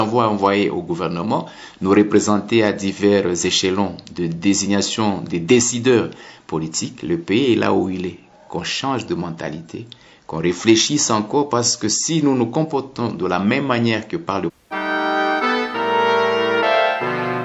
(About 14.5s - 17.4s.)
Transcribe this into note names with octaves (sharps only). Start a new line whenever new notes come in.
G3 A3 D#4 G4 F#5 G5
B3 A4
A2 G3 A3 A#4
A4 C5 D5 E5 F5 G5
B2 D3 F3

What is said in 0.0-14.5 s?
avons envoyés au gouvernement, nous représenter à divers échelons de désignation des décideurs politiques, le pays est là où il est. Qu'on change de mentalité, qu'on réfléchisse encore, parce que si nous nous comportons de la même manière que par le